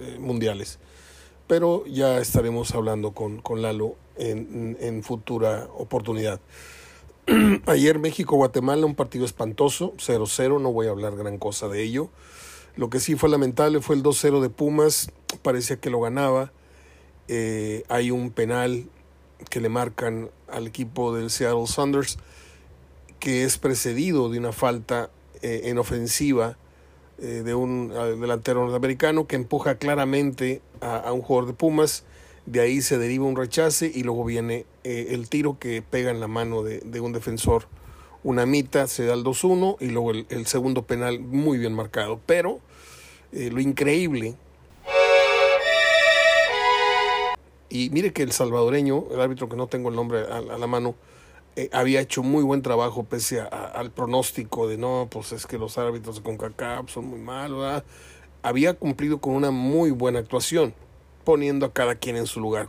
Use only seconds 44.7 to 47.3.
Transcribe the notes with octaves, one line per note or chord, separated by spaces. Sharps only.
G#4 A#4 C#5 F#5 D6 E6
D5 E5 A6 A#6 D7
G#4 B4 F#5 A#5 B5